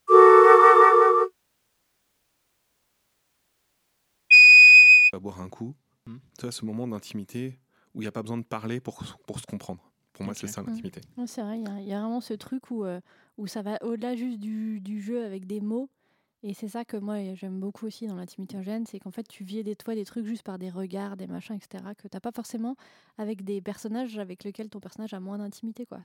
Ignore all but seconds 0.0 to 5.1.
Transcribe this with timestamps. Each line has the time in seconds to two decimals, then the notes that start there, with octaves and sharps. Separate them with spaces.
0.09 F#4 A4 A#4 D6
4.31 D#7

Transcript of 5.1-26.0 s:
à boire un coup. Hmm. Tu vois, ce moment d'intimité où il n'y a pas besoin de parler pour, pour se comprendre. Pour moi, c'est ça Hmm. l'intimité. Ouais, c'est vrai, il y, a- il y a vraiment ce truc où, euh, où ça va au-delà juste du, du jeu avec des mots. Et c'est ça que moi j'aime beaucoup aussi dans l'intimité angène, c'est qu'en fait tu vis des toi des trucs juste par des regards, des machins, etc. que t'as pas forcément avec des personnages avec lesquels ton personnage a moins d'intimité quoi.